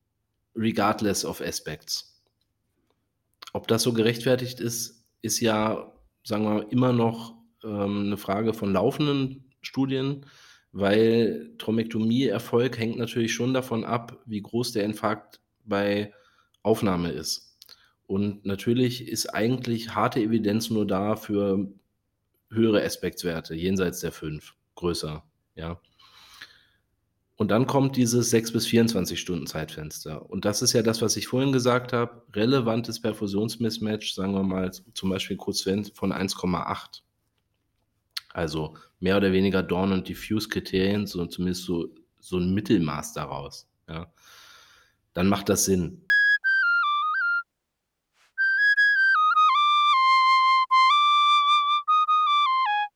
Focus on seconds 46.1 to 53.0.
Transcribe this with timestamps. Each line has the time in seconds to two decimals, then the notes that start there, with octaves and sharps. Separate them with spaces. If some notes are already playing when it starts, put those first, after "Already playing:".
Already playing: G#6
46.44 G6
46.63 F6
46.83 D6
47.03 D#6
47.14 G6
47.21 F6
48.38 G6
48.58 G#6
48.77 G#6
48.96 G6
49.15 D#6
49.31 F6
49.35 D#6
49.49 C6
49.55 D6
49.93 C6
50.71 C6
50.90 D6
51.88 D#6
52.08 D#6
52.27 D6
52.46 C6
52.66 G#5